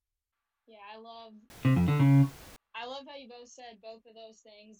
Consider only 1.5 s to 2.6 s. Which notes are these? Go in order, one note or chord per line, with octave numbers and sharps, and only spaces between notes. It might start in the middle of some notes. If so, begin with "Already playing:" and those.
C3
F2
D3
C#3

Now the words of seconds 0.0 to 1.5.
Yeah, I love